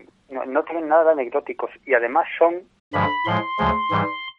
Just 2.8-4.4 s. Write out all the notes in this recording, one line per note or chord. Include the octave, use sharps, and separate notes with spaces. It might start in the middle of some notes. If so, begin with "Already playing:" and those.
G2 D3 F3 G#3 B5
A2 F3 G#3 C6
D2 C#3 F3 G#3
G#2 E3 G3